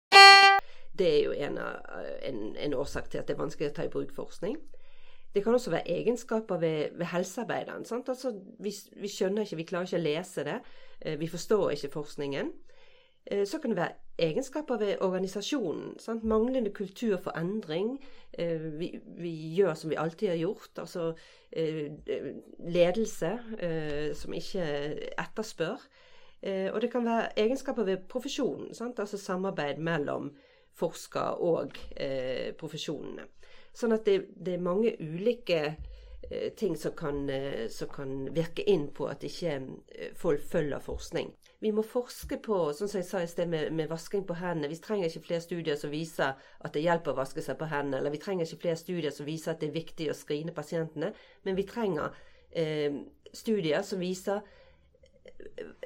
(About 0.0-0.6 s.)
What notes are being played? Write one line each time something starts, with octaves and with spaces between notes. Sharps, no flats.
G4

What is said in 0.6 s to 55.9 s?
Det er jo en, en, en, årsak til at det er vanskelig å ta i bruk forskning. Det kan også være egenskaper ved, ved helsearbeideren. Altså, vi, vi, skjønner ikke, vi klarer ikke å lese det. Uh, vi forstår ikke forskningen. Eh, så kan det være egenskaper ved organisasjonen. Sant? Manglende kultur for endring. Eh, vi, vi, gjør som vi alltid har gjort. Altså eh, ledelse som ikke etterspør. Og det kan være egenskaper ved profesjonen. Sant? Altså samarbeid mellom forsker og profesjonene. Sånn at det, det er mange ulike ting som kan, som kan, virke inn på at ikke folk følger forskning vi må forske på, sånn som jeg sa i sted, med, med, vasking på hendene. Vi trenger ikke flere studier som viser at det hjelper å vaske seg på hendene. Eller vi trenger ikke flere studier som viser at det er viktig å skrine pasientene. Men vi trenger eh, studier som viser eh,